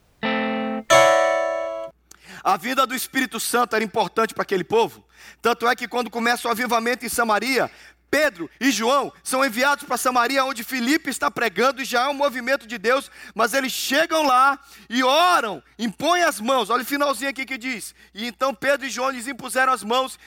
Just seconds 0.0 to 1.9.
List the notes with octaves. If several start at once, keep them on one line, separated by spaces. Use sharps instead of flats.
A3 C4
E4 C#5 D5 F#5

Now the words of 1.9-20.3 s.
A vida do Espírito Santo era importante para aquele povo. Tanto é que quando começa o avivamento em Samaria, Pedro e João são enviados para Samaria, onde Filipe está pregando, e já é um movimento de Deus, mas eles chegam lá e oram, impõem as mãos. Olha o finalzinho aqui que diz: E então Pedro e João lhes impuseram as mãos